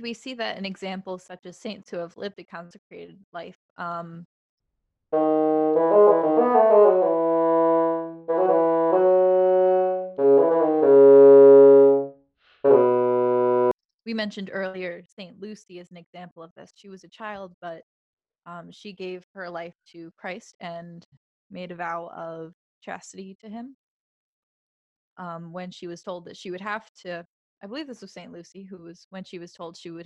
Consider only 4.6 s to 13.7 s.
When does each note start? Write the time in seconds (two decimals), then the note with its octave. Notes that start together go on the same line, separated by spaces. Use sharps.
5.13 D#3
5.75 E3
5.91 G#3
6.07 E3
6.23 D#3
6.39 B3
6.55 A3
6.70 G#3
6.86 F#3
7.02 E3
8.29 E3
8.38 F#3
8.48 E3
8.92 F#3
10.18 C#3
10.39 E3
10.50 E3
10.60 D#3
10.82 C#3
12.64 C#3
12.71 B2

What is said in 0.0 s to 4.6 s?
we see that in examples such as saints who have lived a consecrated life. Um,